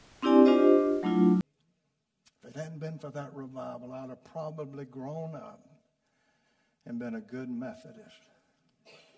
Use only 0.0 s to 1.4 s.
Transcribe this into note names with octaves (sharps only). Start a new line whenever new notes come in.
C4 D4 E4 G4 D5 G#5
D4 F4 G4 C5 D#5
F#3 A3 D4 E4 F4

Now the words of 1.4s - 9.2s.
If it hadn't been for that revival, I'd have probably grown up and been a good Methodist,